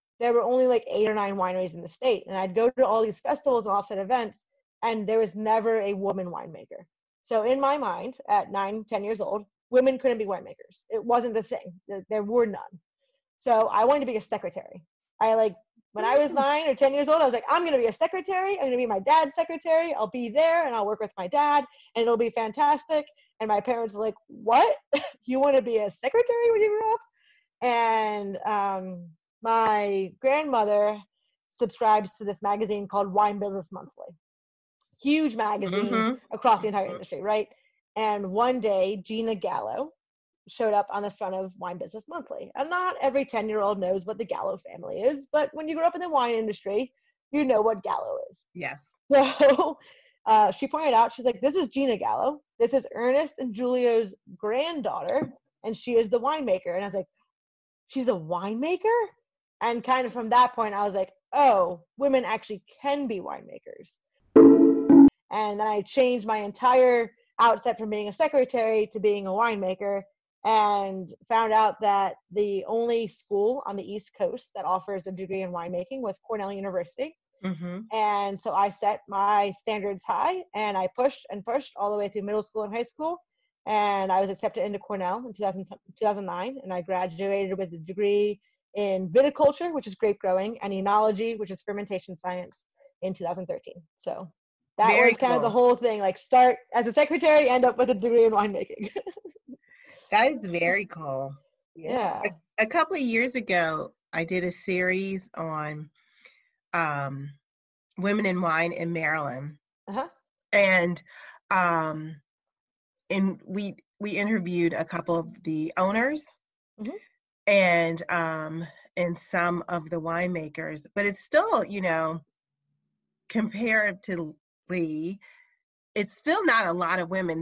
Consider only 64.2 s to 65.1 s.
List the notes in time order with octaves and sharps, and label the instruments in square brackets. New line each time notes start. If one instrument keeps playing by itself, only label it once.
[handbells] C#4 E4 A4
C#4 E4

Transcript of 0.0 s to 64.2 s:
there were only like eight or nine wineries in the state. And I'd go to all these festivals and offset events, and there was never a woman winemaker. So in my mind, at nine, ten years old, women couldn't be winemakers. It wasn't the thing. There- There were none. So I wanted to be a secretary. I like when I was nine or ten years old, I was like, I'm gonna be a secretary. I'm gonna be my dad's secretary. I'll be there and I'll work with my dad, and it'll be fantastic. And my parents were like, What? you want to be a secretary when you grow up? And um, my grandmother subscribes to this magazine called Wine Business Monthly. Huge magazine Mhm. across the entire industry, right? And one day, Gina Gallo showed up on the front of Wine Business Monthly. And not every 10 year old knows what the Gallo family is, but when you grow up in the wine industry, you know what Gallo is. Yes. So uh, she pointed out, she's like, this is Gina Gallo. This is Ernest and Julio's granddaughter, and she is the winemaker. And I was like, she's a winemaker? And kind of from that point, I was like, oh, women actually can be winemakers.